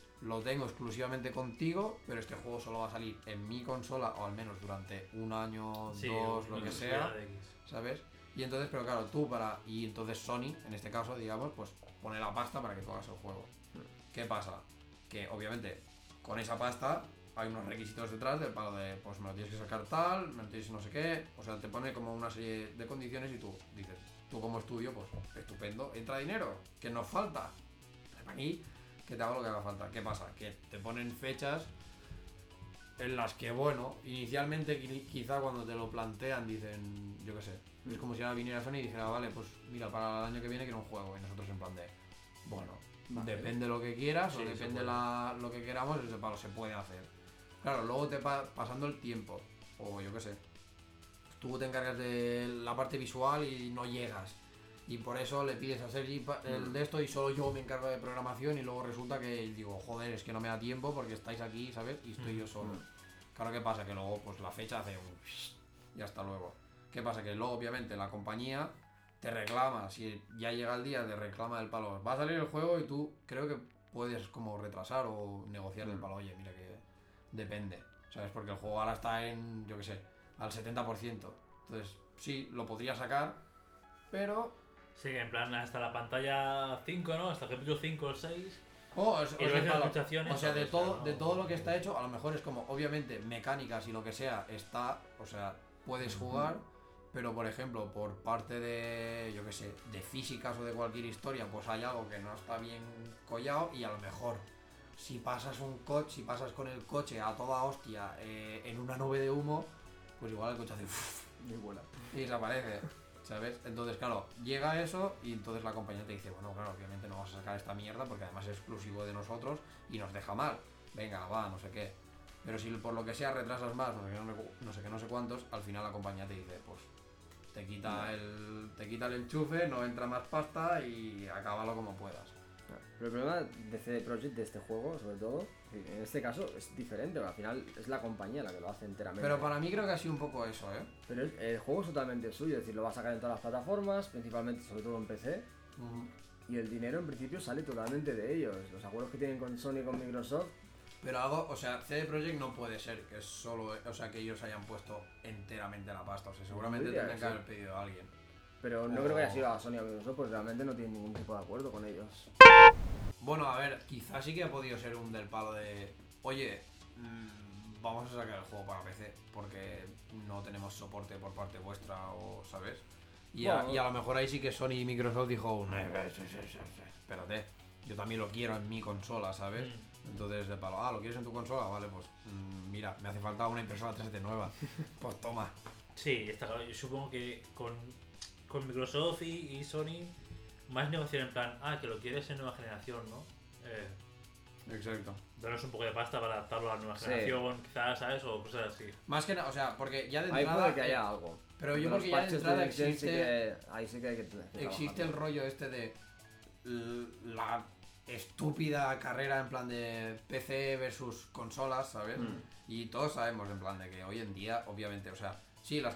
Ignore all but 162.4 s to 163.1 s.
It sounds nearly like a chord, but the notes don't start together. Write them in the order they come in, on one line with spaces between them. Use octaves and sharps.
C5 A#4 A5